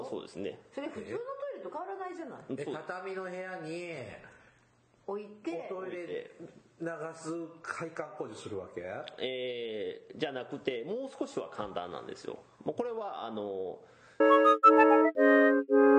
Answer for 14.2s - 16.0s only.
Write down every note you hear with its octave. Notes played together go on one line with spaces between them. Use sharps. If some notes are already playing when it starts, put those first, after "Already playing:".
Already playing: D#4 A4 C#5
C#6
D#6
D#4 A4 C#5 E6
A5
G#5
E5
C#4 G#4 C5 D#5
C#4 G#4 C5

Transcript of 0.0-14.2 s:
あそうですね。それ普通のトイレと変わらないじゃない？でそう畳の部屋に置いて。おトイレ流す配管工事するわけ？えーじゃなくてもう少しは簡単なんですよ。もうこれはあの